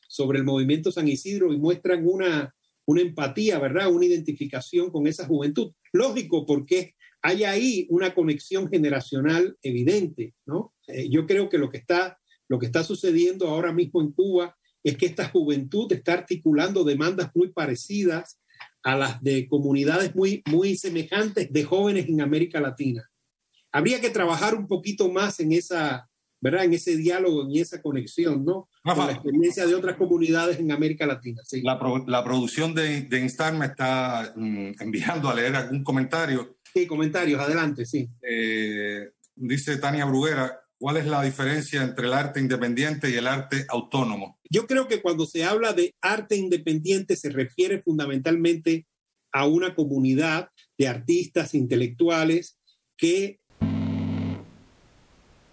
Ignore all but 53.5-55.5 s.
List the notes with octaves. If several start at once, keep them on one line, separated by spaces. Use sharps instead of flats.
G2 E3 A3 C4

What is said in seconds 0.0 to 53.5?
sobre el movimiento San Isidro y muestran una, una empatía, ¿verdad? Una identificación con esa juventud. Lógico, porque hay ahí una conexión generacional evidente, ¿no? Eh, yo creo que lo que, está, lo que está sucediendo ahora mismo en Cuba es que esta juventud está articulando demandas muy parecidas a las de comunidades muy, muy semejantes de jóvenes en América Latina. Habría que trabajar un poquito más en esa, ¿verdad? En ese diálogo, en esa conexión, ¿no? con la experiencia de otras comunidades en América Latina. Sí. La, la, producción de, de, Instar me está mm, enviando a leer algún comentario. Sí, comentarios, adelante, sí. Eh, dice Tania Bruguera, ¿cuál es la diferencia entre el arte independiente y el arte autónomo? Yo creo que cuando se habla de arte independiente se refiere fundamentalmente a una comunidad de artistas intelectuales que